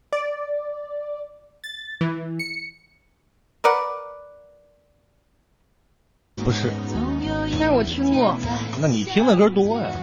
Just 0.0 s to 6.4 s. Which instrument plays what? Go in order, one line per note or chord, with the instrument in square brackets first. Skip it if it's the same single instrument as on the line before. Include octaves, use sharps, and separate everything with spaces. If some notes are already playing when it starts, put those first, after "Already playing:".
[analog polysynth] D5
A6
E3
C#7
[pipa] A#4 B4 D5 F#5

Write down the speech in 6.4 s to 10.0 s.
不是，但是我听过。那你听的歌多呀。